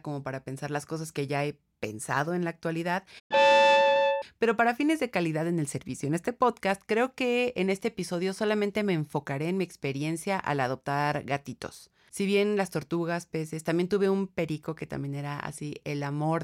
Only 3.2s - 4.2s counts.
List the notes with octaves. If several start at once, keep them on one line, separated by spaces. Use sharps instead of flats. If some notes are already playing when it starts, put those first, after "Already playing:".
C#5 A5